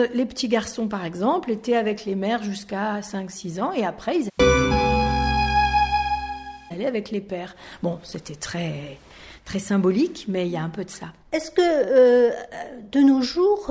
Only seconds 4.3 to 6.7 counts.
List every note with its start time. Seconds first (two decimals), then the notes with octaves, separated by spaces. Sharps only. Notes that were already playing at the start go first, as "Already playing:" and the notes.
4.39 C#2 C3 G3 D4 B4 D6
4.71 C2 A3 G#5